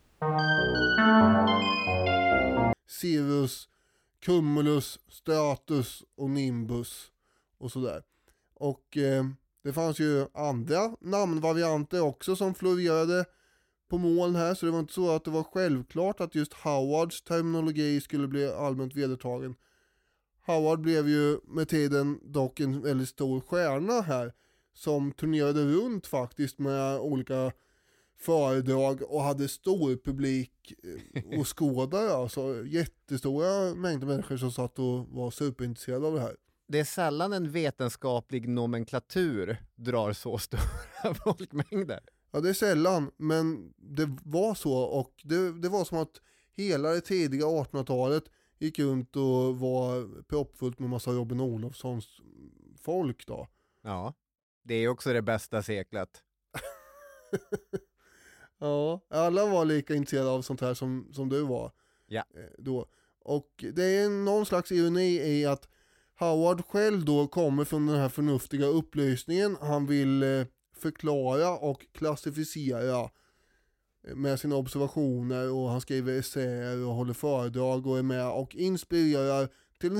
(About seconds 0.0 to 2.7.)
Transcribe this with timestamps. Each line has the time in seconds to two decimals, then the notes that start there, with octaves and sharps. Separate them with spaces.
0.22 D#3
0.38 G6
0.57 B1
0.74 F#6
0.98 A3
1.20 G2
1.47 C6
1.62 D#7
1.86 F#2
2.06 F5
2.31 C2
2.56 A#2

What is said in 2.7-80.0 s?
Cirrus, Cumulus, Stratus och Nimbus och sådär. Och eh, det fanns ju andra namnvarianter också som florerade på moln här, så det var inte så att det var självklart att just Howards terminologi skulle bli allmänt vedertagen. Howard blev ju med tiden dock en väldigt stor stjärna här som turnerade runt faktiskt med olika föredrag och hade stor publik eh, och skådare, alltså jättestora mängder människor som satt och var superintresserade av det här. Det är sällan en vetenskaplig nomenklatur drar så stora folkmängder. Ja det är sällan, men det var så och det, det var som att hela det tidiga 1800-talet gick runt och var proppfullt med massa Robin Olofssons folk då. Ja, det är också det bästa seklet. Ja, alla var lika intresserade av sånt här som, som du var Ja. eh, då. Och det är någon slags ironi i att Howard själv då kommer från den här förnuftiga upplysningen. Han vill eh, förklara och klassificera eh, med sina observationer och han skriver essäer och håller föredrag och är med och inspirerar till en